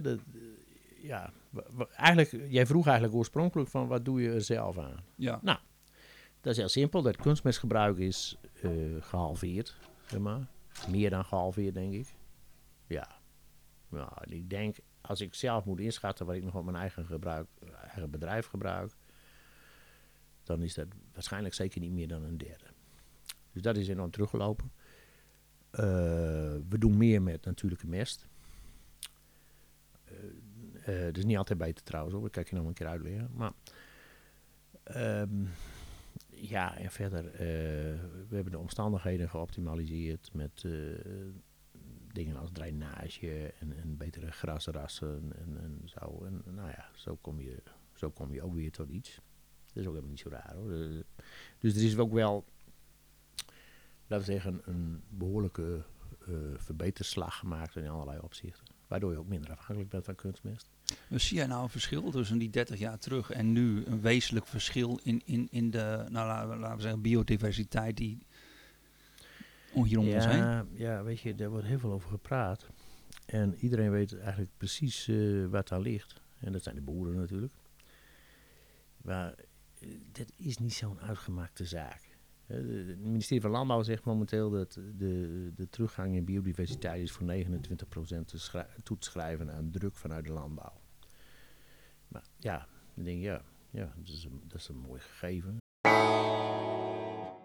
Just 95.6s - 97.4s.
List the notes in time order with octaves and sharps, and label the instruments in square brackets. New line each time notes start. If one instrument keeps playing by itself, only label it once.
[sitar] F#2 F#3 D#4 [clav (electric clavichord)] A2 [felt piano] G#5 B6 C#7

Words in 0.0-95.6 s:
Dat, ja, eigenlijk, jij vroeg eigenlijk oorspronkelijk van wat doe je er zelf aan? Ja. Nou, dat is heel simpel. Dat kunstmestgebruik is gehalveerd, zeg maar. Meer dan gehalveerd, denk ik. Ja, nou, ik denk, als ik zelf moet inschatten wat ik nog op mijn eigen, gebruik, eigen bedrijf gebruik, dan is dat waarschijnlijk zeker niet meer dan een derde. Dus dat is enorm teruggelopen. Uh, we doen meer met natuurlijke mest. Uh, dat is niet altijd beter trouwens hoor, dat kan je nog een keer uitleggen. Maar um, ja, en verder, we hebben de omstandigheden geoptimaliseerd met dingen als drainage en, betere grasrassen en, en zo. En nou ja, zo kom, je, zo kom je ook weer tot iets. Dat is ook helemaal niet zo raar hoor. Dus er is ook wel, laten we zeggen, een behoorlijke verbeterslag gemaakt in allerlei opzichten. Waardoor je ook minder afhankelijk bent van kunstmest. Zie jij nou een verschil tussen die 30 jaar terug en nu? Een wezenlijk verschil in, in, in de, nou, laten we zeggen, biodiversiteit die hier om ons heen. Ja, ja, weet je, daar wordt heel veel over gepraat. En iedereen weet eigenlijk precies eh, wat daar ligt. En dat zijn de boeren natuurlijk. Maar eh, dat is niet zo'n uitgemaakte zaak. Het ministerie van Landbouw zegt momenteel dat de, de teruggang in biodiversiteit is voor 29% te toe te schrijven aan druk vanuit de landbouw. Maar ja, dan denk ik, ja, ja dat, is een, dat is een mooi gegeven.